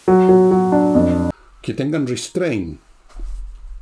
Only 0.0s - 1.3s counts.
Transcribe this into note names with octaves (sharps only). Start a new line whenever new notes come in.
F#3
F#3
F#3
D4
F2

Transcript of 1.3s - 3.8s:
que tengan restraint.